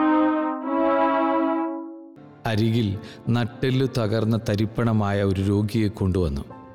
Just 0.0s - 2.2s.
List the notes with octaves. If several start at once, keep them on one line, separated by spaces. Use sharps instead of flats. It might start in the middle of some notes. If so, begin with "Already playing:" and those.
Already playing: C4 D#4
C#4 E4